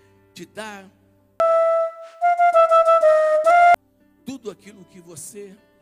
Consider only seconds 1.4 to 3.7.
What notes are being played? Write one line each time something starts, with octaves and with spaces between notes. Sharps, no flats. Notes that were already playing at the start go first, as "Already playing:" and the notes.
Already playing: E5
F5
F5
E5
E5
E5
D#5
E5
F5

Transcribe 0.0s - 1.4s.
te dar